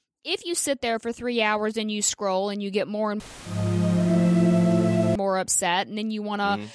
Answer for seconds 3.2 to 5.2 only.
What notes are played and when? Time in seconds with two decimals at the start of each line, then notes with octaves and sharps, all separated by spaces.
3.43 G#2 F3 D#5
3.94 A2 F3 E5
4.46 A2 F3 E5